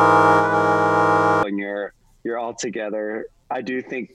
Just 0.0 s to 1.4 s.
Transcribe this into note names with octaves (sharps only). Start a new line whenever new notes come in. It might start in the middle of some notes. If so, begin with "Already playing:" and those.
Already playing: G#2 E3 G#3 A#4
B4
A#4